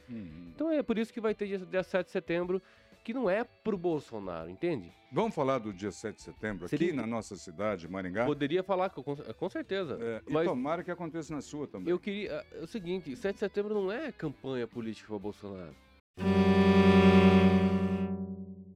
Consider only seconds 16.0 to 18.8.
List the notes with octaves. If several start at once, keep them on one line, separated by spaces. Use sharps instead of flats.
F#2 G3